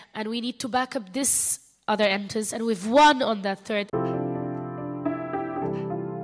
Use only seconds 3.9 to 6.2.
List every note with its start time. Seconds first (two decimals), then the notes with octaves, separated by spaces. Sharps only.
3.93 C3 F3 C4 E4 A4
4.13 D4
4.35 D4
4.78 D4
5.05 E4
5.33 G4
5.56 G4
5.61 C3 E3 G3 A4
5.90 F4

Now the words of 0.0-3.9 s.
and we need to back up this other entrance, and we've won on that third